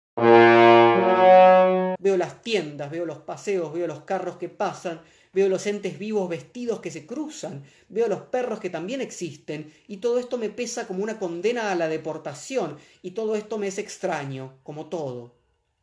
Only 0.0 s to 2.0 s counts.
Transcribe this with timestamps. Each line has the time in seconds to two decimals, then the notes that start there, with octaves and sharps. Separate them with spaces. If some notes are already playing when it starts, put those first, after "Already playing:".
0.19 A#2
0.95 F#3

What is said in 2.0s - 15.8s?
Veo las tiendas, veo los paseos, veo los carros que pasan, veo los entes vivos vestidos que se cruzan, veo los perros que también existen, y todo esto me pesa como una condena a la deportación, y todo esto me es extraño, como todo.